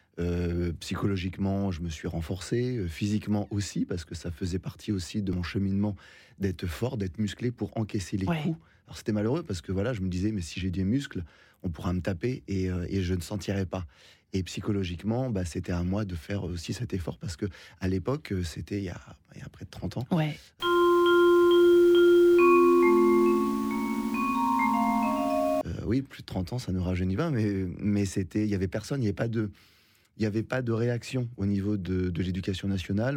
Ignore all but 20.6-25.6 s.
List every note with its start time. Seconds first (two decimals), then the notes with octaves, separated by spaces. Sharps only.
20.62 F4 C6
21.06 F4
21.51 F4
21.95 F4
22.38 C4 C#6
22.83 A3
23.26 C#4
23.71 A#3
24.14 C4 C#6
24.35 A#5
24.44 C6
24.59 A3
24.73 F5
25.03 C#4 D#5
25.16 F5
25.30 D#5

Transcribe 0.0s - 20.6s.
Euh, psychologiquement, je me suis renforcé, euh, physiquement aussi, parce que ça faisait partie aussi de mon cheminement d'être fort, d'être musclé pour encaisser les Ouais. coups. Alors c'était malheureux parce que voilà, je me disais, mais si j'ai des muscles, on pourra me taper et, euh, et je ne sentirai pas. Et psychologiquement, bah, c'était à moi de faire aussi cet effort parce que à l'époque, c'était il y a, il y a près de 30 ans. Ouais.